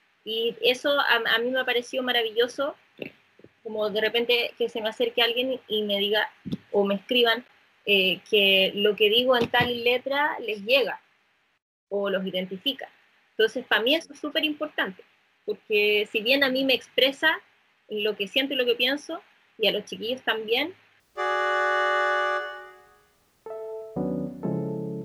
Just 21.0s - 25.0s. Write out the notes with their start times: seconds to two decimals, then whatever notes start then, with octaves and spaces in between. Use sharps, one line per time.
21.17 F#4 G#4 D5
23.46 A4 E5
23.96 D#2 D#3 F#3 B3 C#4 D4
24.43 C#3 F3 G#3 C#4 E4 A4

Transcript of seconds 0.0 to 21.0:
y eso a, mí me ha parecido maravilloso, como de repente que se me acerque alguien y me diga o me escriban eh, que lo que digo en tal letra les llega o los identifica. Entonces, para mí eso es súper importante, porque si bien a mí me expresa lo que siento y lo que pienso, y a los chiquillos también,